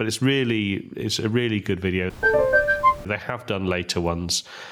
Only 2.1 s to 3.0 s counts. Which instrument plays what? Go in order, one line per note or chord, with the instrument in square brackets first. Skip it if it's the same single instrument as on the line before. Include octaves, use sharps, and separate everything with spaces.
[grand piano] A4 [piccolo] G6
[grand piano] D5
C5
[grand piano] D5 [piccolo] G6
[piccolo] G6
C6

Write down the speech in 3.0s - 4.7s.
They have done later ones